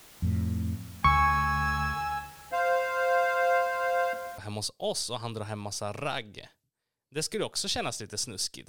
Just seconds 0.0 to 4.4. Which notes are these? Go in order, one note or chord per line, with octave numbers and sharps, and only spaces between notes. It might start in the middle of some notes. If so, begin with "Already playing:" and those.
F2 A2
D2 G#5 C#6 E6
C5 F5